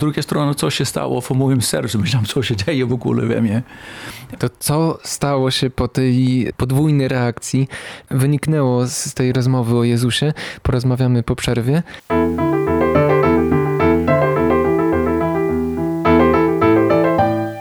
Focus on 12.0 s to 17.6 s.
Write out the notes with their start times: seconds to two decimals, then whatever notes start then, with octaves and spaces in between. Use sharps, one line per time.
12.10 E2 E4 A4
12.38 D3 E4
12.53 G4
12.66 E2 E4 A4
12.81 G4 C5
12.95 D3 A4 D5
13.09 G4 C5
13.23 E2 E4 A4
13.37 G4
13.51 D3 G4
13.66 G4
13.79 E2 E4 A4
14.08 D3 C5 E5
14.22 G4 C5
14.36 E2 E4 A4
14.50 G4 C5
14.64 E3 G4
14.78 E4 A4
14.92 E2 G4 C5
15.06 E4 A4
15.21 E3 E4
15.35 G4
15.49 E2
15.77 E3
16.05 E2 E4 A4
16.19 G4 C5
16.33 E3 E4 A4
16.48 G4
16.61 A2 E4 A4
16.76 G4 C5
16.89 E3 A4 D5
17.04 C5 E5
17.18 A2 D5 G5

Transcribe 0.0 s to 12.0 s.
drugiej strony co się stało w moim sercu. Myślałem, co się dzieje w ogóle we mnie. To co stało się po tej podwójnej reakcji wyniknęło z tej rozmowy o Jezusie? Porozmawiamy po przerwie,